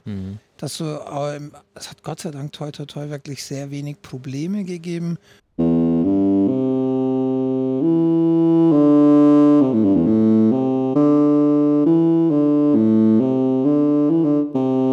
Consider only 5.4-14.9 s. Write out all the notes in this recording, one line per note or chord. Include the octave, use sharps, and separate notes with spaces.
E2
G2
C3
E3
D3
C3
A2
G2
E2
A2
C3
D3
E3
D3
A2
C3
D3
E3
D3
C3